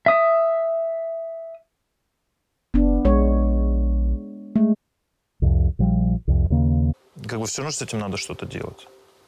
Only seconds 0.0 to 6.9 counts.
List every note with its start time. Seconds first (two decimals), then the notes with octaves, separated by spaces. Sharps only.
0.06 E5 D#6
2.74 F#1 B3 D4
3.05 A#1 G#3 C#5
4.56 G#3 A3
5.42 C2 F2
5.79 A#1 F3 G3
6.28 C2 F2
6.50 D#2 C#3 A#3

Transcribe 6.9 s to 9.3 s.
как бы все равно с этим надо что-то делать.